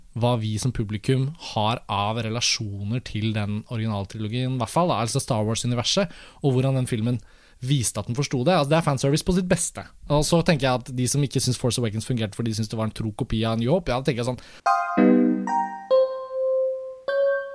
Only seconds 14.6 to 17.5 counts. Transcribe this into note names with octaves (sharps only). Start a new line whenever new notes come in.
F5 G5 C6 D#6
G3 B3 D#4
G5 A#5
C5
C#5 G6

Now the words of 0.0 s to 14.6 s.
hva vi som publikum har av relasjoner til den originaltrilogien, i hvert fall, altså Star Wars-universet, og hvordan den filmen viste at den forsto det. Altså, det er fanservice på sitt beste. Og så tenker jeg at de som ikke syns Force Awakens fungerte fordi de syns det var en tro kopi av New Hope, ja, da tenker jeg sånn